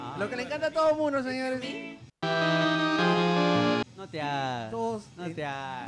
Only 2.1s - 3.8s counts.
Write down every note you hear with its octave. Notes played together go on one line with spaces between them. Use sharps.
E3 G4
D#4
D#4
D#4
F3 G#4
F3
D4
A#2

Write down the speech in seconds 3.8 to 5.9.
no te hagas. Todos no en, te hagas.